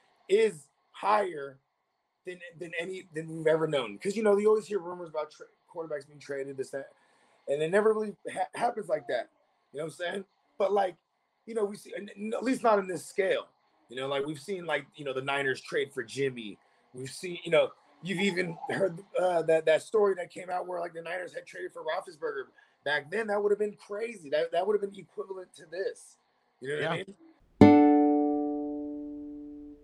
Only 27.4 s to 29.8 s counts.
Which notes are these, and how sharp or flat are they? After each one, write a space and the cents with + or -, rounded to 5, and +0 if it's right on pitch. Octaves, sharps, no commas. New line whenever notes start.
D4 +0 A4 +0 F#5 +0